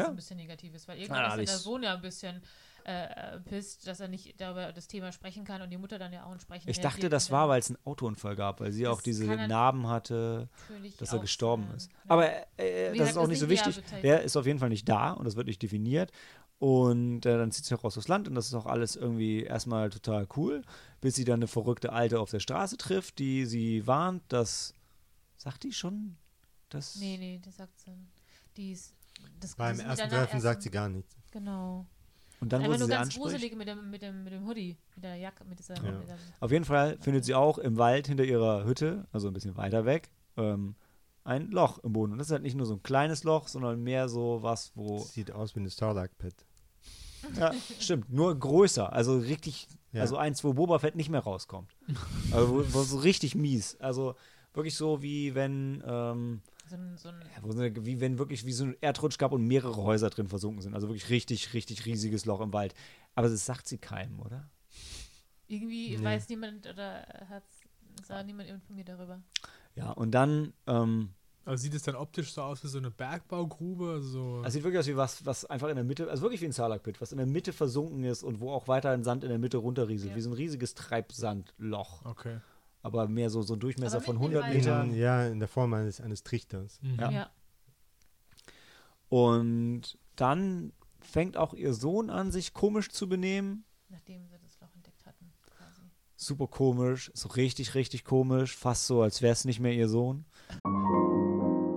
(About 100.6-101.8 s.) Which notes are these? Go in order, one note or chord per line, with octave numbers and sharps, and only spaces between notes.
G2 C#6
C6
A#5
F3 C4 D#4 C6
G2
F3 C4 D#4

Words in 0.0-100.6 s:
es ein bisschen negativ ist, weil Ah, irgendwann ist ja ich- der Sohn ja ein bisschen äh, pisst, dass er nicht darüber das Thema sprechen kann und die Mutter dann ja auch entsprechend. Ich dachte, das war, weil es einen Autounfall gab, weil sie Das auch diese Narben hatte, dass er gestorben sein. ist. Aber äh, Wie das gesagt, ist auch das nicht so wichtig. Der ist auf jeden Fall nicht da und das wird nicht definiert. Und äh, dann zieht sie raus aufs Land und das ist auch alles irgendwie erstmal total cool, bis sie dann eine verrückte Alte auf der Straße trifft, die sie warnt, dass. Sagt die schon? Dass, Nee, nee, das sagt sie. Die ist. Das, Beim ersten Treffen sagt sie gar nichts. Genau. Und dann Einfach wurde nur sie ganz anspricht. gruselig mit dem, mit, dem, mit dem Hoodie, mit der Jacke, mit dieser. Ja. Mit Auf jeden Fall findet sie auch im Wald hinter ihrer Hütte, also ein bisschen weiter weg, ähm, ein Loch im Boden. Und das ist halt nicht nur so ein kleines Loch, sondern mehr so was, wo. Sieht aus wie eine Starlight Pit. Ja, stimmt, nur größer. Also richtig, Ja. also eins, wo Boba Fett nicht mehr rauskommt. Also wo, wo so richtig mies. Also wirklich so wie wenn, ähm, so ein, so ein ja, wo so eine, wie wenn wirklich wie so ein Erdrutsch gab und mehrere Häuser drin versunken sind. Also wirklich richtig, richtig riesiges Loch im Wald. Aber das sagt sie keinem, oder? irgendwie Nee. weiß niemand oder hat sah niemand informiert darüber. Ja, und dann, ähm, Also sieht es dann optisch so aus wie so eine Bergbaugrube? also So Es sieht wirklich aus wie was, was einfach in der Mitte, also wirklich wie ein Salak-Pit, was in der Mitte versunken ist und wo auch weiterhin Sand in der Mitte runterrieselt, Ja. wie so ein riesiges Treibsandloch. okay. Aber mehr so, so ein Durchmesser von mitten im 100 Wald. Metern. In, ja, in der Form eines, eines Trichters. Mhm. Ja. Ja. Und dann fängt auch ihr Sohn an, sich komisch zu benehmen. Nachdem sie das Loch entdeckt hatten, quasi. Super komisch, so richtig, richtig komisch, fast so, als wäre es nicht mehr ihr Sohn.